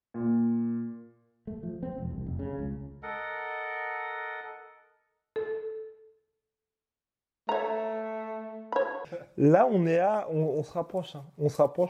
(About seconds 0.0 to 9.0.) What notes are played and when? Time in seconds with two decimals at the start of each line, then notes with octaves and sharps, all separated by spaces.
0.14 A#2
1.47 A3
1.63 F3
1.83 C4
1.98 E1
2.11 C2
2.26 F1
2.39 C#3
2.59 C#2
3.03 A4 A#4 D#5 F#5
5.36 A4
7.49 A3 C#5 A#5
8.72 C#5 B5